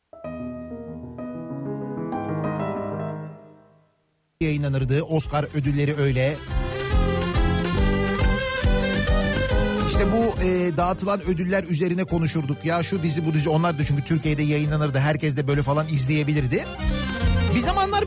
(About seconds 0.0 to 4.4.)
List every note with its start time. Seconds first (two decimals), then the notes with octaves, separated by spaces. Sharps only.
0.13 E5
0.24 E2 D#5
0.40 B2
0.56 E2
0.71 A#3
0.87 E2
1.03 B2
1.18 B3 D#5
1.35 E3
1.50 C#3
1.65 G#3
1.81 B3
1.97 E3
2.12 G#2 G5
2.28 D#3
2.44 G#2 D#5
2.59 G3 E5
2.75 G#2 E5
2.92 D#3
2.99 E5